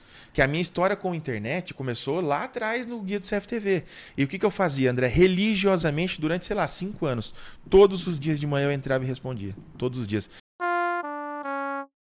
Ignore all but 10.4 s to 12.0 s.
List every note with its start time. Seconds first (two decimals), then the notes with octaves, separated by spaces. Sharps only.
10.61 F4
11.03 D4
11.44 C#4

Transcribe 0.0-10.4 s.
Que a minha história com a internet começou lá atrás no guia do CFTV. E o que que eu fazia, André? Religiosamente, durante, sei lá, cinco anos. Todos os dias de manhã eu entrava e respondia. Todos os dias.